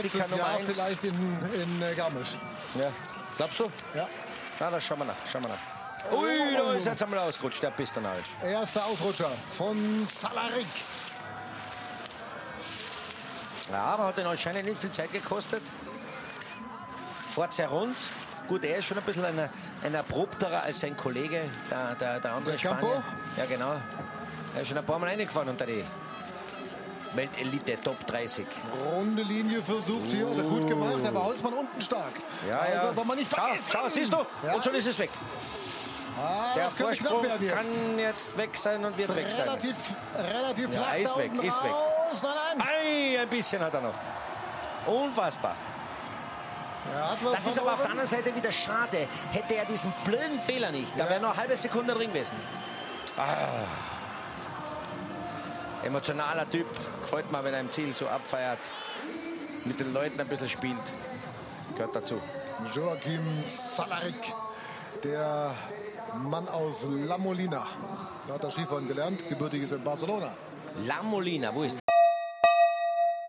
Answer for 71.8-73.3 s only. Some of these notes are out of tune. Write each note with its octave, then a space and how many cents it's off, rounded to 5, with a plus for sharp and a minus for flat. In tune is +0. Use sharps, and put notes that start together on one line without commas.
F5 -35
F5 -30